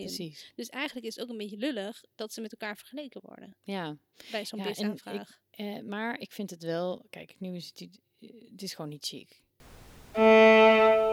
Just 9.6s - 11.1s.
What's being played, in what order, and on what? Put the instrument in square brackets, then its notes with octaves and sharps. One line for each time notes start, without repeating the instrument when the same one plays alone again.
[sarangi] A3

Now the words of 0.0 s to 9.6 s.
Precies, Dus eigenlijk is het ook een beetje lullig dat ze met elkaar vergeleken worden. ja. Bij zo'n Ja, en BIS-aanvraag. Eh, maar ik vind het wel, kijk, het, eh, het is gewoon niet chic.